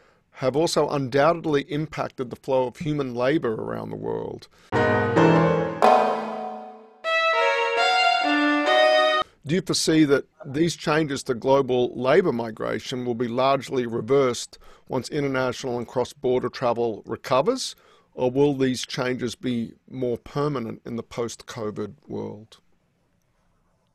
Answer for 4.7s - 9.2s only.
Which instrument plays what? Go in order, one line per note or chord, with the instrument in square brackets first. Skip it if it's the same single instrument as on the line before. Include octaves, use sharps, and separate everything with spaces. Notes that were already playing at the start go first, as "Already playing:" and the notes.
[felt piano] G#2 B2 A#3 D#4 F#6
E3 G#3 D4 A4 A#4 C5
C#5
[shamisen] A3 B3 D#4
[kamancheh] E5
A#4 C#5
F5 F#5
D4
F#4 D#5